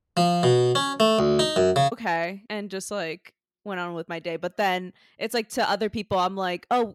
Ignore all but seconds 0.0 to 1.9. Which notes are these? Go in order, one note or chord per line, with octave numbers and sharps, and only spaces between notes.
F3
B2
C#4
A3
D2
D#4
F#2
C#3